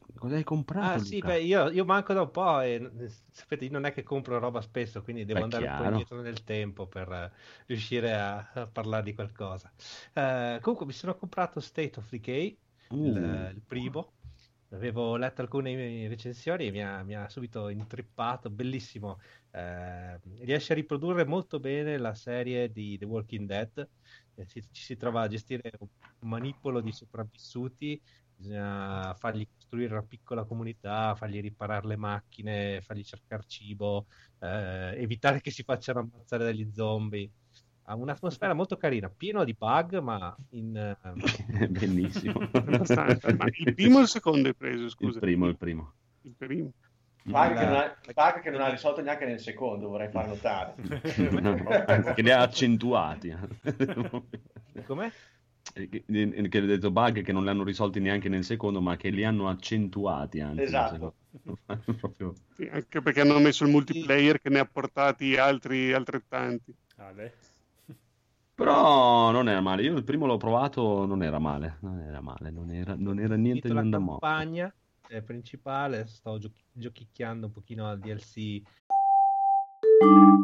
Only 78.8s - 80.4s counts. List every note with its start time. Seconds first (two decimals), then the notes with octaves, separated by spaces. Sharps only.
78.90 G5
79.83 A4
80.01 G3 D4 D#4 G5 D6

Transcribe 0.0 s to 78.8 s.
Cosa hai comprato? Ah sì, beh, io, io manco da un po' e eh, sapete, io non è che compro roba spesso, quindi devo Beh, andare un po' chiaro. indietro nel tempo per eh, riuscire a, a parlare di qualcosa. Eh, comunque mi sono comprato State of Decay, Uh. il, il primo. Avevo letto alcune recensioni e mi ha, mi ha subito intrippato, bellissimo. Eh, riesce a riprodurre molto bene la serie di The Walking Dead. Eh, si- ci si trova a gestire un manipolo di sopravvissuti, bisogna fargli costruire una piccola comunità, fargli riparare le macchine, fargli cercare cibo, eh, evitare che si facciano ammazzare dagli zombie. Ha un'atmosfera molto carina, pieno di bug, ma in, eh, Benissimo. Abbastanza. Ma il primo o il secondo hai preso, scusa? Il primo, il primo. Il primo. Bug, La- che non ha, bug che non ha risolto neanche nel secondo, vorrei far notare. che li ha accentuati. com'è? Che che ho detto bug che non li hanno risolti neanche nel secondo, ma che li hanno accentuati anche. Esatto. Proprio- Sì, anche perché hanno messo il multiplayer che ne ha portati altri altrettanti. Ale. Però non era male. Io il primo l'ho provato, non era male. Non era male, non era, non era niente la di da morto. campagna eh, principale, sto gio- giochicchiando un pochino al DLC